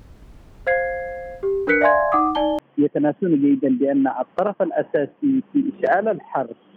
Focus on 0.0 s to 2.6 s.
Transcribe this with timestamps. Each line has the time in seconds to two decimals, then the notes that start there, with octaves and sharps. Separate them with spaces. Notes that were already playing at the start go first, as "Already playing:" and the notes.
0.67 C5 F5 G#6 C7
1.43 G4
1.67 D4 A#4 B4 F#6 B6 C#7
1.81 D5 E5 F5 G#5 C6 G#6
2.12 D#4 F#5 D6 D#6
2.35 D#4 D5 G#5 A5 G7